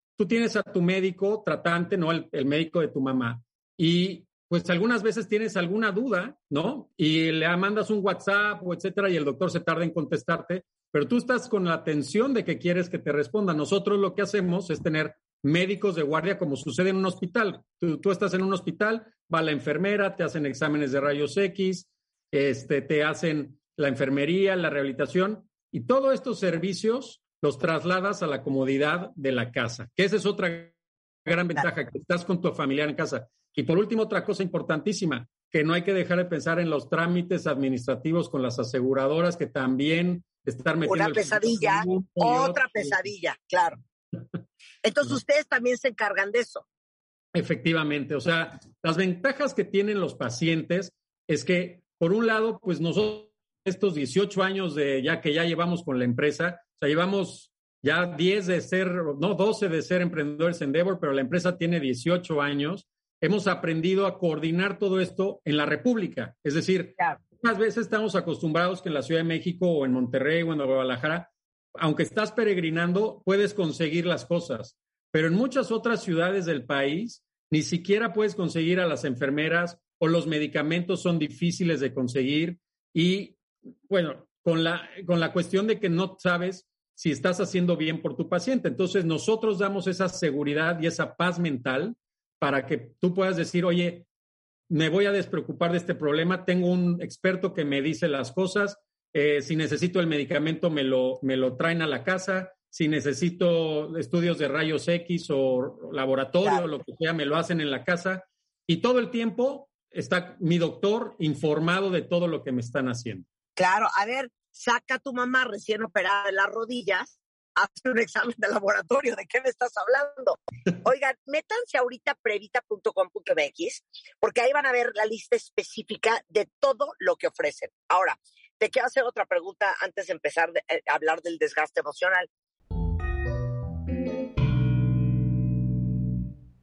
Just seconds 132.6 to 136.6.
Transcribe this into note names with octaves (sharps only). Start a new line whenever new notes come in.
G#1 E2 A4
G1 C#2 F4 F#5 D#6 A#6
B2 B4 D5
E2
F3 B3 C4
A#3 C4 A4 D#5
B1 D3